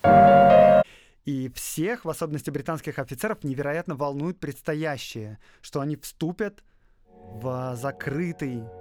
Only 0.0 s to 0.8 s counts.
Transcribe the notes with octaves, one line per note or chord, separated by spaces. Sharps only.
G1 G2 D#3 G3 A#3 C#5 F5
C#5 F5
C5 D#5